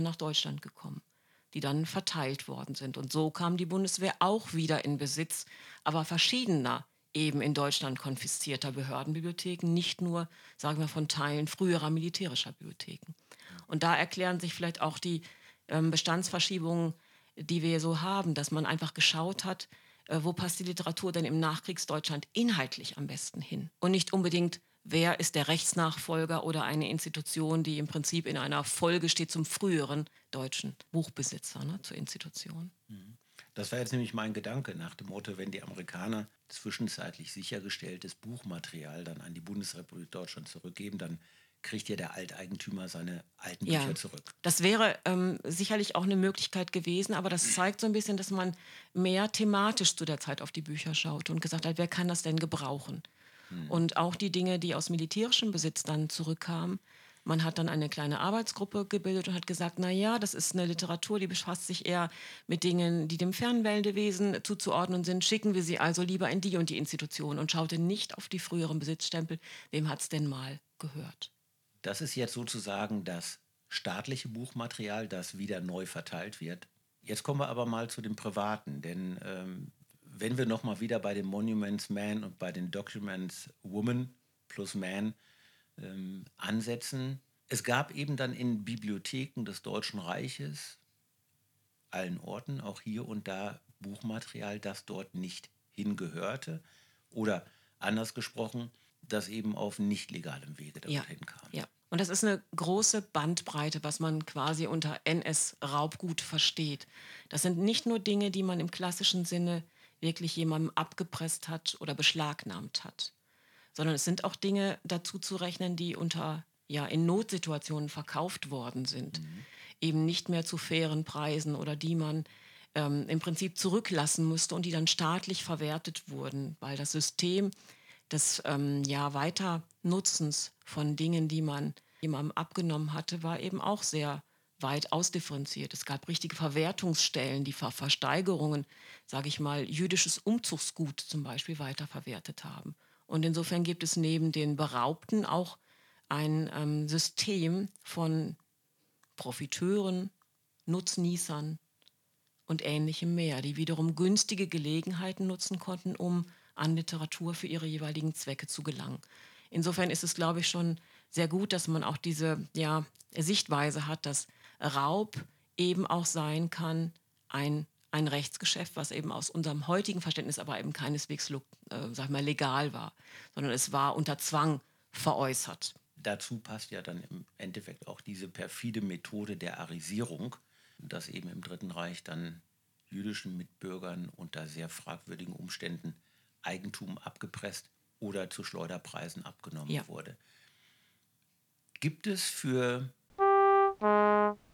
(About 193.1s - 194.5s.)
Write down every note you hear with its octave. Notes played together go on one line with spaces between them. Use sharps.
G4
G#3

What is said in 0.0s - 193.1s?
nach Deutschland gekommen, die dann verteilt worden sind. Und so kam die Bundeswehr auch wieder in Besitz, aber verschiedener eben in Deutschland konfiszierter Behördenbibliotheken, nicht nur, sagen wir, von Teilen früherer militärischer Bibliotheken. Und da erklären sich vielleicht auch die ähm, Bestandsverschiebungen die wir so haben, dass man einfach geschaut hat, äh, wo passt die Literatur denn im Nachkriegsdeutschland inhaltlich am besten hin und nicht unbedingt wer ist der Rechtsnachfolger oder eine Institution, die im Prinzip in einer Folge steht zum früheren deutschen Buchbesitzer, ne, zur Institution. Mhm. Das war jetzt nämlich mein Gedanke nach dem Motto, wenn die Amerikaner zwischenzeitlich sichergestelltes Buchmaterial dann an die Bundesrepublik Deutschland zurückgeben, dann kriegt ja der Alteigentümer seine alten ja, Bücher zurück. Das wäre ähm, sicherlich auch eine Möglichkeit gewesen, aber das zeigt so ein bisschen, dass man mehr thematisch zu der Zeit auf die Bücher schaut und gesagt hat, wer kann das denn gebrauchen? Hm. Und auch die Dinge, die aus militärischem Besitz dann zurückkamen, Man hat dann eine kleine Arbeitsgruppe gebildet und hat gesagt, na ja, das ist eine Literatur, die befasst sich eher mit Dingen, die dem Fernmeldewesen zuzuordnen sind. Schicken wir sie also lieber in die und die Institution und schaute nicht auf die früheren Besitzstempel. Wem hat es denn mal gehört? Das ist jetzt sozusagen das staatliche Buchmaterial, das wieder neu verteilt wird. Jetzt kommen wir aber mal zu dem Privaten, denn ähm, wenn wir nochmal wieder bei den Monuments Man und bei den Documents Woman plus Man ähm, ansetzen. Es gab eben dann in Bibliotheken des Deutschen Reiches, allen Orten, auch hier und da, Buchmaterial, das dort nicht hingehörte. Oder anders gesprochen, das eben auf nicht legalem Wege dorthin ja, kam. Ja. Und das ist eine große Bandbreite, was man quasi unter NS-Raubgut versteht. Das sind nicht nur Dinge, die man im klassischen Sinne wirklich jemandem abgepresst hat oder beschlagnahmt hat sondern es sind auch Dinge dazu zu rechnen, die unter ja in Notsituationen verkauft worden sind, mhm. eben nicht mehr zu fairen Preisen oder die man ähm, im Prinzip zurücklassen musste und die dann staatlich verwertet wurden, weil das System des ähm, ja Weiternutzens von Dingen, die man jemandem abgenommen hatte, war eben auch sehr weit ausdifferenziert. Es gab richtige Verwertungsstellen, die Ver Versteigerungen, sage ich mal, jüdisches Umzugsgut zum Beispiel weiterverwertet haben. Und insofern gibt es neben den Beraubten auch ein ähm, System von Profiteuren, Nutznießern und ähnlichem mehr, die wiederum günstige Gelegenheiten nutzen konnten, um an Literatur für ihre jeweiligen Zwecke zu gelangen. Insofern ist es, glaube ich, schon sehr gut, dass man auch diese ja, Sichtweise hat, dass Raub eben auch sein kann ein ein Rechtsgeschäft, was eben aus unserem heutigen Verständnis aber eben keineswegs äh, sag mal, legal war, sondern es war unter Zwang veräußert. Dazu passt ja dann im Endeffekt auch diese perfide Methode der Arisierung, dass eben im Dritten Reich dann jüdischen Mitbürgern unter sehr fragwürdigen Umständen Eigentum abgepresst oder zu Schleuderpreisen abgenommen ja. wurde. Gibt es für